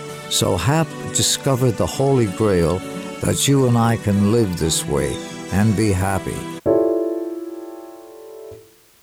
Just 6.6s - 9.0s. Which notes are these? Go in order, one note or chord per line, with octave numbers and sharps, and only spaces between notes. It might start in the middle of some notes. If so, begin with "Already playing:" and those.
E4 F4 G4 A4 C#5 D5